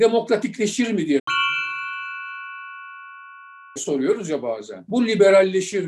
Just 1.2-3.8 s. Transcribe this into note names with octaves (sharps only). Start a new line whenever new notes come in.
C#6 F6 F#6 D7 E7 F#7